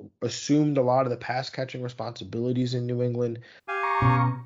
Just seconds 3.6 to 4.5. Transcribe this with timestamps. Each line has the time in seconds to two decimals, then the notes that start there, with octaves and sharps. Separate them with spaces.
3.68 G4 F5 G#5
3.83 A#5 C#6
4.02 B2 C#4